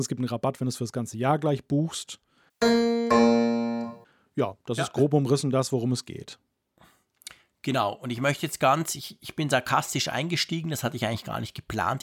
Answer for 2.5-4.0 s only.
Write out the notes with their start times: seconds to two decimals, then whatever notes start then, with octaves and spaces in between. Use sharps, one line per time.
2.62 A#3
3.11 A#2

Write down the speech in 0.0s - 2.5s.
Es gibt einen Rabatt, wenn du es für das ganze Jahr gleich buchst